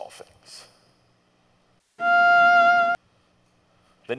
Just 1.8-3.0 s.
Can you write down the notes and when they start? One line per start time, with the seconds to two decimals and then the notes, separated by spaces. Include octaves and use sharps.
2.02 F5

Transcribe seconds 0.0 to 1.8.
all things.